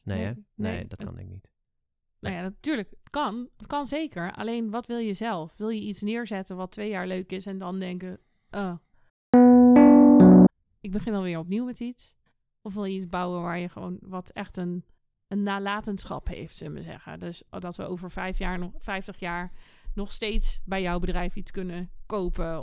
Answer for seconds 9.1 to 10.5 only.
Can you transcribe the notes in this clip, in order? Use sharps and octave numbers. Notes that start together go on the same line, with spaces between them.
B3
D4
F#3